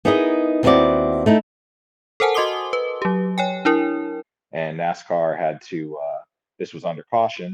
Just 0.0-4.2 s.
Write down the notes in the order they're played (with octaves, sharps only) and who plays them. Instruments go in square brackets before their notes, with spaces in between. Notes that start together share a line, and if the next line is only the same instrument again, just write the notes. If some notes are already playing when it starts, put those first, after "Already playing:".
[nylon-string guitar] B3 D#4 E4 G#4 A#4 D#5
D#2 B3 C4 E4 F#4 D5
A3 D#4 E4
[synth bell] A4 A#4 C5 F#5 G#5 A5
F#4 D#5 C6 D6 D#6 G7
B4
F#3 G4
C#5 G5 G#5
D4 E4 A#4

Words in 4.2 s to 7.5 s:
and NASCAR had to. Uh, this was under caution.